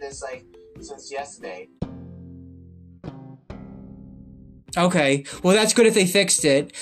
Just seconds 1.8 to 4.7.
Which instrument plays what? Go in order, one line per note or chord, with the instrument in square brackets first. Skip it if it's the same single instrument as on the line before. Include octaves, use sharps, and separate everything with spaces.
[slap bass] F2 C3 F3 A#3
C3 D#3 F#3
E1 C2 A#2 G3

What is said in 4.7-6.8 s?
Okay, well that's good if they fixed it.